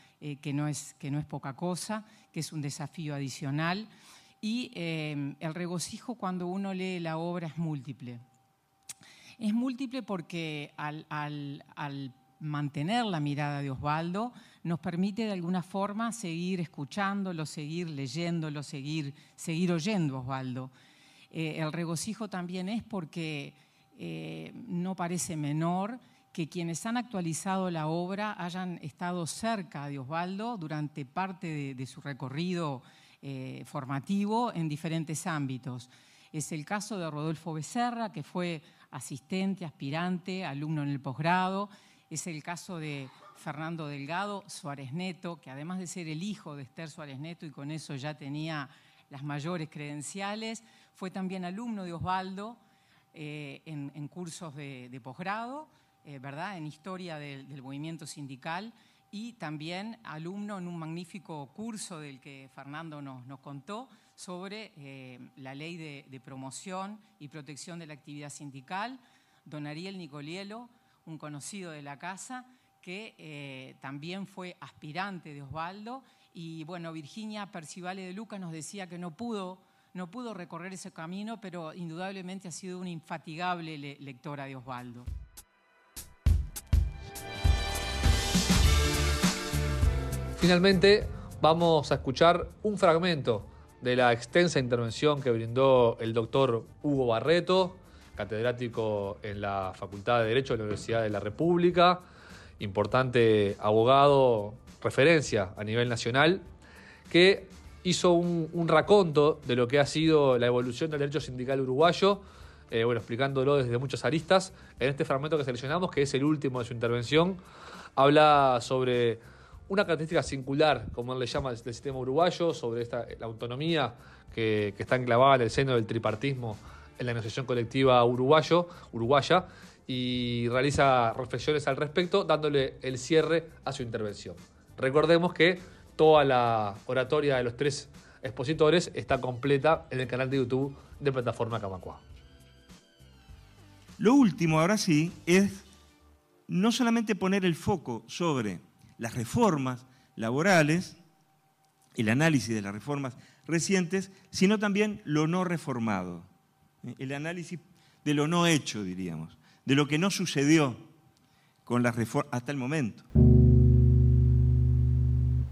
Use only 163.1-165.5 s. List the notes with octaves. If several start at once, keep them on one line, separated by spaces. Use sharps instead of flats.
D2 B2